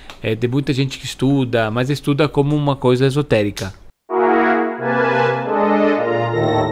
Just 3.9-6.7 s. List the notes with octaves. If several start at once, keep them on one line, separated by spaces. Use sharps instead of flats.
A#3 E4 F#4 G#4 A#4
C3 A#3 B4 G#5 A5
G#3 D4 A4 D#5
A#2 F4 A#5
D#2 A2 D#3 A4 A#6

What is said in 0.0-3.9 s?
é, tem muita gente que estuda, mas estuda como uma coisa esotérica,